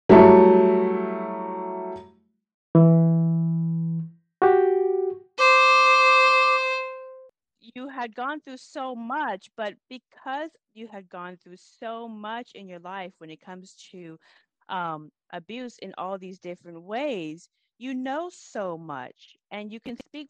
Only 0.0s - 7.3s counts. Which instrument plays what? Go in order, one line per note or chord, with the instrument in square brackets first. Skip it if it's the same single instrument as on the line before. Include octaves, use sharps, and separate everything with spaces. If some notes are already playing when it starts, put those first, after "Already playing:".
[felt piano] F#3 G3 A3 E4
[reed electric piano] E3
F#4 G4
[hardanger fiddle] C5 [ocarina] D6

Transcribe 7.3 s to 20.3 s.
you had gone through so much, but because you had gone through so much in your life when it comes to um, abuse in all these different ways, you know so much and you can speak